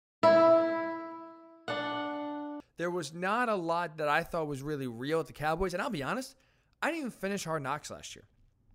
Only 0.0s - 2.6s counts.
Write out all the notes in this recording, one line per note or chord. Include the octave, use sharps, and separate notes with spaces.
E4
D4 F#5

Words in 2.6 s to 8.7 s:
There was not a lot that I thought was really real at the Cowboys. And I'll be honest, I didn't even finish Hard Knocks last year.